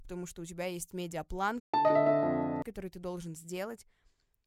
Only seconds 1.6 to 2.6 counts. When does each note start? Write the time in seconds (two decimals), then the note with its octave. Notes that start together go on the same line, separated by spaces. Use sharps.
1.73 D3 A5
1.85 D#5
1.90 D3
1.95 E5
2.06 D3 E5
2.23 F2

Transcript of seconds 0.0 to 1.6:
потому что у тебя есть медиаплан,